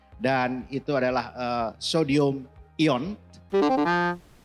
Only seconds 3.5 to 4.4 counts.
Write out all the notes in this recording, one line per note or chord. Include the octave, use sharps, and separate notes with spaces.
G3
D3
C4
D3
F3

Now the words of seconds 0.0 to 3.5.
dan itu adalah uh, sodium ion